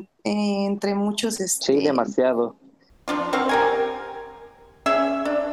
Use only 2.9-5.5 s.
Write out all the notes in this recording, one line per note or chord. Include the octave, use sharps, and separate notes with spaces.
F3 D4 F4
C4 F#4 C5 F5
G4 A#4 G#5
C#4 G#4 E5
D4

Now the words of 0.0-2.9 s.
entre muchos. Este, sí, demasiado.